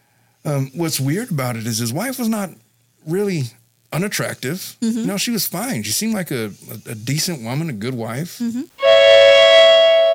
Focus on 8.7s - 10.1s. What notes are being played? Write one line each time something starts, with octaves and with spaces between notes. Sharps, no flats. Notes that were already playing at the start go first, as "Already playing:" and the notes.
C#5 E5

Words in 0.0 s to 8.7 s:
um, what's weird about it is his wife was not really unattractive. you No, she was fine. She seemed like a, a, a decent woman, a good wife.